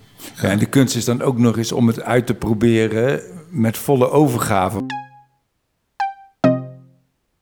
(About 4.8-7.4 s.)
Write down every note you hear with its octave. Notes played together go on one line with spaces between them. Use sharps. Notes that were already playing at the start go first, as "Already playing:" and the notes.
Already playing: C3 C4
G#5
G5
C3 F3 C4 D#5